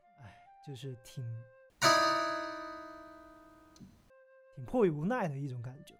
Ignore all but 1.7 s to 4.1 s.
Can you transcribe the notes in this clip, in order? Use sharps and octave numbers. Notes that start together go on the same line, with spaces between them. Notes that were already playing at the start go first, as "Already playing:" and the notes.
D#4 E4 D5 F#5 A#5